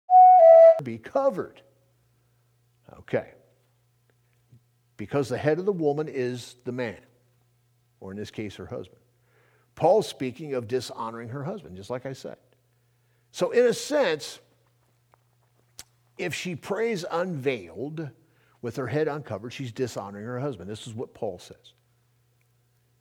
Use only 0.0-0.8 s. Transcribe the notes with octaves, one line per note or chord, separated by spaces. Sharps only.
F#5
E5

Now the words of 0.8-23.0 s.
be covered. Okay. Because the head of the woman is the man, or in this case, her husband. Paul's speaking of dishonoring her husband, just like I said. So, in a sense, if she prays unveiled with her head uncovered, she's dishonoring her husband. This is what Paul says.